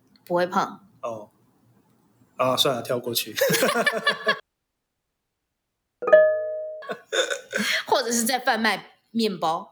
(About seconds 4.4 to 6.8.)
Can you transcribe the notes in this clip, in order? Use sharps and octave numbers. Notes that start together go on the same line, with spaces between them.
B4
A4
D#5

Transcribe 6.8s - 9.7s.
或者是在贩卖面包。